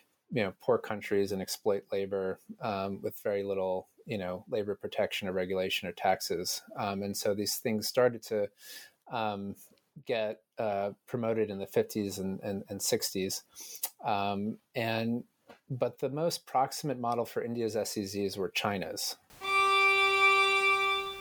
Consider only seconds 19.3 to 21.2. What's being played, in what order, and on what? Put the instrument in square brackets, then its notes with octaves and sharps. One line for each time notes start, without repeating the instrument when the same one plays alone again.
[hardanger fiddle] G4 D6